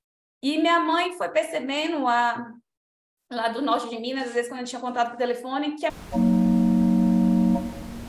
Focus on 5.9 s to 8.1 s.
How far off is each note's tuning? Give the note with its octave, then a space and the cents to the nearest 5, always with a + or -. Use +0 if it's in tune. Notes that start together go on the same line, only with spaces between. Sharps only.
F#3 +0 A#3 +0 D#4 -5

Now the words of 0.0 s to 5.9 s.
E minha mãe foi percebendo a, lá do norte de Minas, às vezes quando eu tinha contato por telefone, que a